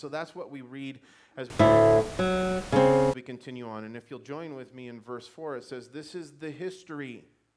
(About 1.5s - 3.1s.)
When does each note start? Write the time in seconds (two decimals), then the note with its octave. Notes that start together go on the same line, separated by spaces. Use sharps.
1.59 D2 A2 A3 E4
2.19 F#3
2.72 C#3 C4